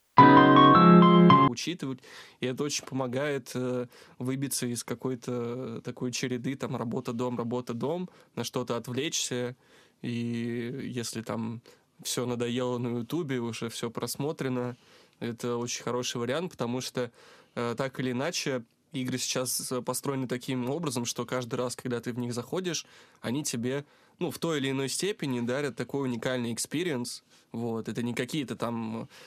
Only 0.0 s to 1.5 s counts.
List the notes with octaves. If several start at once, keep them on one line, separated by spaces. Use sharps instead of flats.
C#3 F#3 B3 D#4 B5
C6
C#6
F3 G#3 E6
C6
C#3 F#3 C6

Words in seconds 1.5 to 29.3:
учитывать, и это очень помогает э, выбиться из какой-то такой череды, там, работа-дом, работа-дом, на что-то отвлечься, и если там все надоело на Ютубе, уже все просмотрено, это очень хороший вариант, потому что э, так или иначе игры сейчас э, построены таким образом, что каждый раз, когда ты в них заходишь, они тебе, ну, в той или иной степени дарят такой уникальный experience. Вот, это не какие-то там